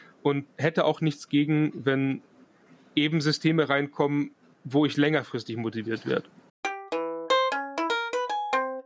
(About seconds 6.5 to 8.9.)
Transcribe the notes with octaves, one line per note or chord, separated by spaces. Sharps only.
G4
E3
C5
C#4
E4
A#4
B4
G#5
C4